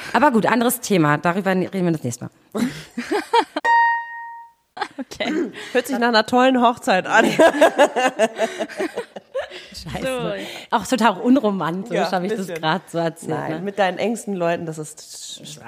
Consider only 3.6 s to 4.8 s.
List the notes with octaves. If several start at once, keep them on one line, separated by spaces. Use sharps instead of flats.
A#5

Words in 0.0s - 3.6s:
Aber gut, anderes Thema. Darüber reden wir das nächste Mal.